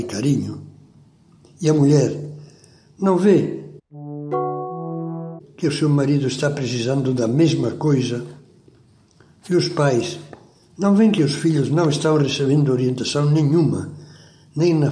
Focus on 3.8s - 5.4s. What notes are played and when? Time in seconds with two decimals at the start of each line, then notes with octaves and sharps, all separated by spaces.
3.93 D3
4.31 F#4 B4 F#5 C#6
4.70 E3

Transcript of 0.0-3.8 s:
carinho? E a mulher, não vê